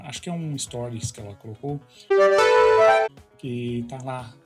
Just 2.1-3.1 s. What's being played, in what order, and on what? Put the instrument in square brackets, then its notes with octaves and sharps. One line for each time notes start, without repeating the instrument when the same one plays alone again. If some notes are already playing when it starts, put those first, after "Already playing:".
Already playing: [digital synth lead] G4
[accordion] D5
D5
[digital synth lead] A4 [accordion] B4
[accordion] E5
G5